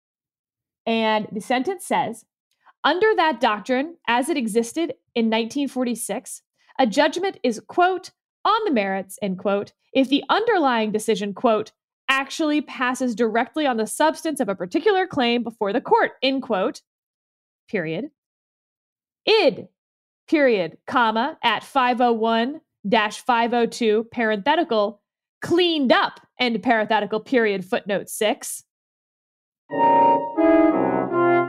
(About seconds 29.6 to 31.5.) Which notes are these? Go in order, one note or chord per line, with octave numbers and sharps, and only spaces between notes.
A#1 B2 D3 D#3 C#4 A#5
D#4 E4 G#4
C2 F#2 F#3
C3 F4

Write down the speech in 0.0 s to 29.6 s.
And the sentence says Under that doctrine, as it existed in 1946, a judgment is, quote, on the merits, end quote, if the underlying decision, quote, actually passes directly on the substance of a particular claim before the court, end quote, period. Id, period, comma, at 501 502, parenthetical, cleaned up, end parenthetical, period, footnote six.